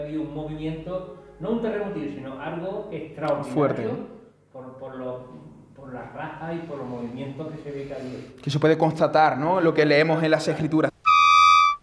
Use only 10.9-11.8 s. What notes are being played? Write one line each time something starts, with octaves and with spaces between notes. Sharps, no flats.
D6 D#6